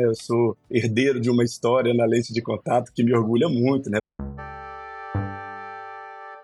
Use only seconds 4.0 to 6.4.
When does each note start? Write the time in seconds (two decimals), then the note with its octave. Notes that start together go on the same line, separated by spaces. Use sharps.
4.19 C#2
4.38 G4 A4 D5
5.15 G2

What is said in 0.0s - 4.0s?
Eu sou herdeiro de uma história na lente de contato que me orgulha muito, né?